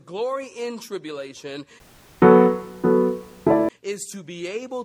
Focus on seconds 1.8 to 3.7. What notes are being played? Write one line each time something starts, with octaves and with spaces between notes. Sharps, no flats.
F#3 B3 F#4 A4
F#3 B3 F#4 A4
A3 E4 A4 D5